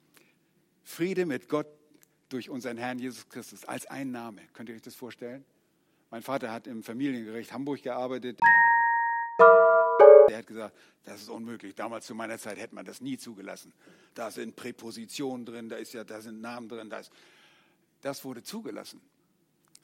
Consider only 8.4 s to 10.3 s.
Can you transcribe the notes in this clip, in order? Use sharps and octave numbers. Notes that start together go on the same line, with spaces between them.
A#5 G#6 A#6
A#4 E5 B5 D6 F6
G#4 A4 C#5 D5 G#5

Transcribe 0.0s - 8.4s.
Friede mit Gott durch unseren Herrn Jesus Christus als ein Name. Könnt ihr euch das vorstellen? Mein Vater hat im Familiengericht Hamburg gearbeitet.